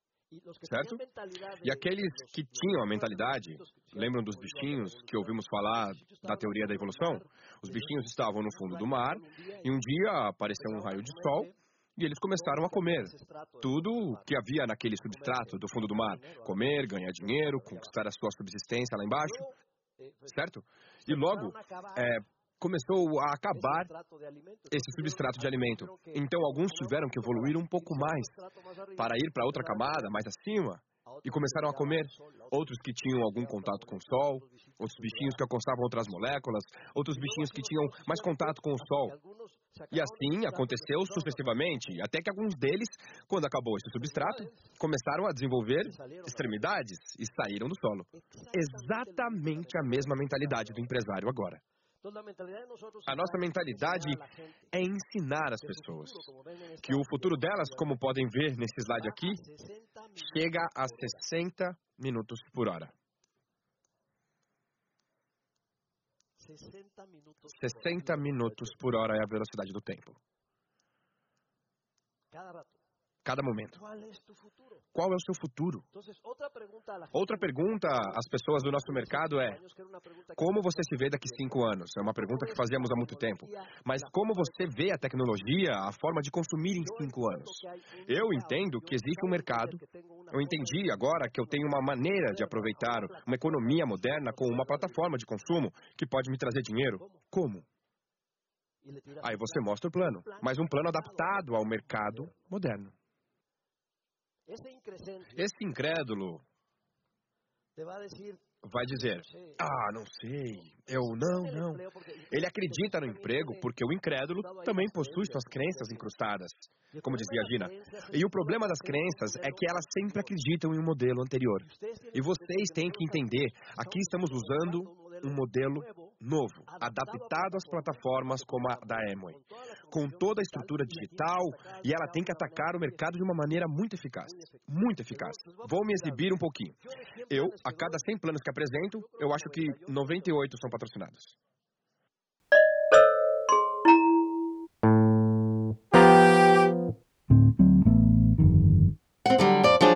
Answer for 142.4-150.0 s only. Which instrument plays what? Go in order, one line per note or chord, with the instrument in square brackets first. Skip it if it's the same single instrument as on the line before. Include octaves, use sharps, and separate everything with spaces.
[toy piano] D5 D#5
A4 C5 C#5 D#5 E6
G#4 C6
E4 A#5
[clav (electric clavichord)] A2
[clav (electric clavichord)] F3 B3 A#5 [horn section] G4
[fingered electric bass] D2 A2 C4
D2 F#3 C4
A1 A3 B3
G1 F2 D#3
[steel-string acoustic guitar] C4 F#5
D3 F#3 G3
F2 D5
F3 F#3 D4 G#4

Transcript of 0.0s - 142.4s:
Certo? E aqueles que tinham a mentalidade, lembram dos bichinhos que ouvimos falar da teoria da evolução? Os bichinhos estavam no fundo do mar e um dia apareceu um raio de sol e eles começaram a comer tudo o que havia naquele substrato do fundo do mar. Comer, ganhar dinheiro, conquistar a sua subsistência lá embaixo. Certo? E logo, é, começou a acabar esse substrato de alimento. Então, alguns tiveram que evoluir um pouco mais para ir para outra camada, mais acima, e começaram a comer. Outros que tinham algum contato com o sol, outros bichinhos que alcançavam outras moléculas, outros bichinhos que tinham mais contato com o sol. E assim aconteceu sucessivamente, até que alguns deles, quando acabou esse substrato, começaram a desenvolver extremidades e saíram do solo. Exatamente a mesma mentalidade do empresário agora. A nossa mentalidade é ensinar as pessoas. que o futuro delas, como podem ver nesse slide aqui, chega a 60 minutos por hora. 60 minutos por hora. É a velocidade do tempo cada momento. Qual é o seu futuro? Outra pergunta às pessoas do nosso mercado é: como você se vê daqui cinco anos? É uma pergunta que fazíamos há muito tempo. Mas como você vê a tecnologia, a forma de consumir em cinco anos? Eu entendo que existe um mercado. Eu entendi agora que eu tenho uma maneira de aproveitar uma economia moderna com uma plataforma de consumo que pode me trazer dinheiro. Como? Aí você mostra o plano, mas um plano adaptado ao mercado moderno. Esse incrédulo vai dizer: Ah, não sei, eu não, não. Ele acredita no emprego porque o incrédulo também possui suas crenças incrustadas, como dizia Gina. E o problema das crenças é que elas sempre acreditam em um modelo anterior. E vocês têm que entender: aqui estamos usando um modelo novo, adaptado às plataformas como a da Amway, com toda a estrutura digital, e ela tem que atacar o mercado de uma maneira muito eficaz. Muito eficaz. Vou me exibir um pouquinho. Eu, a cada 100 planos que apresento, eu acho que 98 são patrocinados.